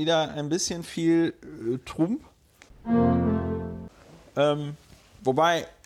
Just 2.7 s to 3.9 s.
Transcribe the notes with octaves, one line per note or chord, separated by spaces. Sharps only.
F2 C3 A#3
A3